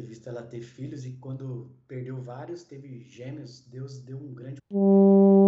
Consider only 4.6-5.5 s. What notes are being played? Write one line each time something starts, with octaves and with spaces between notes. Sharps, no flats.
G3